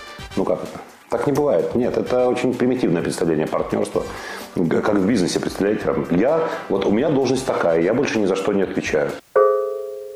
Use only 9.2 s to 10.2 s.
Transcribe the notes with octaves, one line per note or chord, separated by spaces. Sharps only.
G#4 A4 C5 E5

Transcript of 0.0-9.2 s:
Ну как это? Так не бывает. Нет, это очень примитивное представление партнерства. Как в бизнесе, представляете? Я, вот у меня должность такая, я больше ни за что не отвечаю.